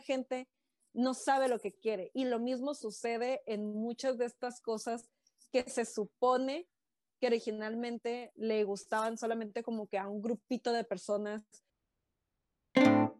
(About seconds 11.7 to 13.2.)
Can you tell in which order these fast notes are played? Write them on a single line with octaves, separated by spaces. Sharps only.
C4 D4 A2